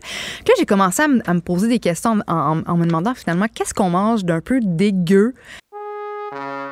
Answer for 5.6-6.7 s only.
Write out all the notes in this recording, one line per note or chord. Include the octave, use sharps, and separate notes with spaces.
G#4
C#3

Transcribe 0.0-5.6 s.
Puis là, j'ai commencé à, me- à me poser des questions en, en- en me demandant finalement qu'est-ce qu'on mange d'un peu dégueu